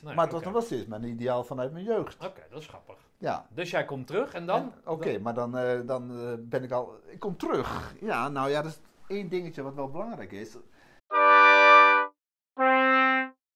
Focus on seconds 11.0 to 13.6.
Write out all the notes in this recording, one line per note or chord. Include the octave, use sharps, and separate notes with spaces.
D4 G4 B4 D5 D6
C4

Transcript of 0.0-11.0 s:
Nee, maar het was nog wel steeds mijn ideaal vanuit mijn jeugd. Oké, dat is grappig. Ja. Dus jij komt terug en dan? Oké, maar dan, eh, dan eh, ben ik al... Ik kom terug. Ja, nou ja, dat is één dingetje wat wel belangrijk is.